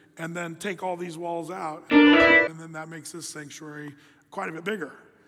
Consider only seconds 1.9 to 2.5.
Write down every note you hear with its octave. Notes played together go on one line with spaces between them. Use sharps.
D4 A#4
B4
E4
D5
E4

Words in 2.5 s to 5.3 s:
And then that makes this sanctuary quite a bit bigger.